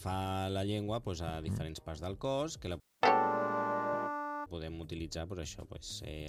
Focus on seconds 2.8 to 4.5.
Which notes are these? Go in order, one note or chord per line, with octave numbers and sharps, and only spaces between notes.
A#2 G3 G#3 B3 D4 G4 A4 C#5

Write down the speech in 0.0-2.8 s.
fa la llengua pues, a diferents parts del cos, que la